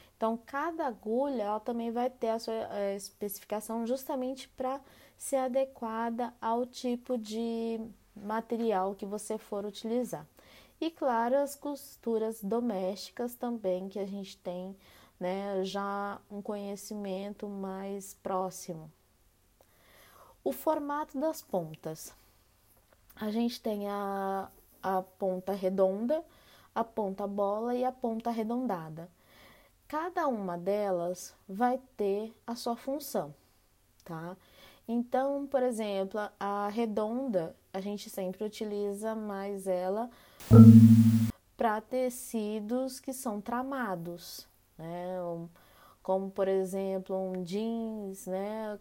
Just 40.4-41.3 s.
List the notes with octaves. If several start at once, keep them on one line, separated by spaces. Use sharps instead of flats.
A2 A3 A#3